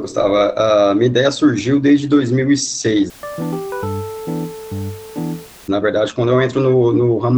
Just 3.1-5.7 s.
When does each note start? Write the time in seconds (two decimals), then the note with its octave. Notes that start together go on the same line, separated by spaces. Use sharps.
3.23 D5
3.38 E3 B3 D4
3.53 G4
3.72 B4
3.83 G2 A4
4.27 E3 B3 D4
4.71 G2
5.16 E3 B3 D4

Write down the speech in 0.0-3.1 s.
Gustavo. A minha ideia surgiu desde 2006,